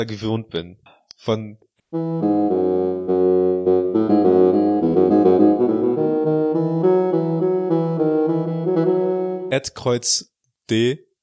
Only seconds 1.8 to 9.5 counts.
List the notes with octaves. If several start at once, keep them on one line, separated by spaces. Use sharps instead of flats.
E3
G#2
F#2
F#2
F#2
A2
G#2
F#2
G#2
E2
F#2
G#2
F#2
G#2
B2
A2
B2
D#3
D#3
E3
F#3
E3
F#3
E3
D#3
E3
E3
F#3
E3
F#3